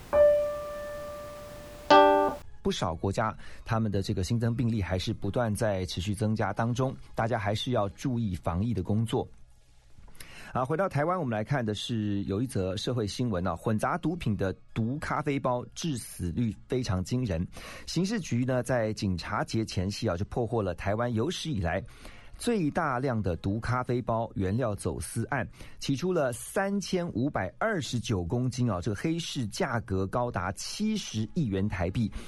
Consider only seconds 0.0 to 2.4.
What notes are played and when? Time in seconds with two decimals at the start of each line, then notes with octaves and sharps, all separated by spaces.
0.13 D5
1.90 D4 G4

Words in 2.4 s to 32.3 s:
不少国家，他们的这个新增病例还是不断在持续增加当中，大家还是要注意防疫的工作。啊，回到台湾，我们来看的是有一则社会新闻啊，混杂毒品的毒咖啡包致死率非常惊人，刑事局呢在警察节前夕啊就破获了台湾有史以来。最大量的毒咖啡包原料走私案，起出了三千五百二十九公斤啊，这个黑市价格高达七十亿元台币，